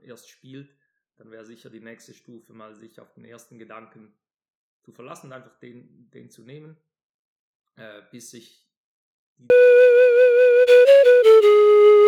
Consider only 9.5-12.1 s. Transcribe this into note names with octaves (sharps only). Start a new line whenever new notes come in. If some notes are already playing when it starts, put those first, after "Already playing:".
Already playing: B4
B4
C#5
B4
A4
G#4